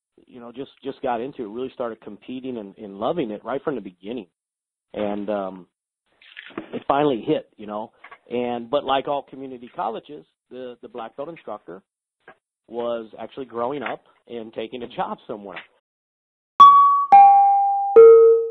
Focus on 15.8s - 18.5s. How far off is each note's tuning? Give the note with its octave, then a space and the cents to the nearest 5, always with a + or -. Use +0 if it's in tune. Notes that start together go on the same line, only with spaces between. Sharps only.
C#6 +30
G5 +30
A#4 -40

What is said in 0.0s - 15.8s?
you know, just just got into it. Really started competing and, and loving it right from the beginning, and um, it finally hit. You know, and but like all community colleges, the the black belt instructor was actually growing up and taking a job somewhere